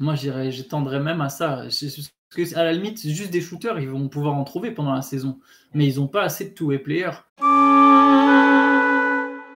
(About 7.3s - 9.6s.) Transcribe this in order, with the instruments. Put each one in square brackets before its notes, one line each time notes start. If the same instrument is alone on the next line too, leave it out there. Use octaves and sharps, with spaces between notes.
[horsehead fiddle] C#4 A4 [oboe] D6
[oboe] B4